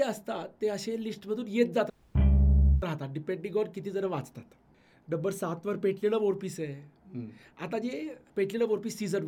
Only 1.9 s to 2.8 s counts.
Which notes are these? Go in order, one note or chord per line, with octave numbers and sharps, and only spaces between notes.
C#2 G3